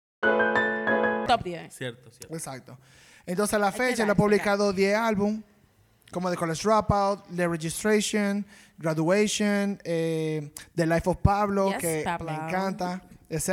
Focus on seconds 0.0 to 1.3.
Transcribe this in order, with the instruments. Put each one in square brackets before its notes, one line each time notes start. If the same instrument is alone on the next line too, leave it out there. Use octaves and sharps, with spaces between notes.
[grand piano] A3 C#4 F4 G#4 B4 [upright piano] F#6
[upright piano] G6
A6
[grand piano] A3 C#4 F4 G#4 B4 [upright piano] G#6
[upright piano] G#6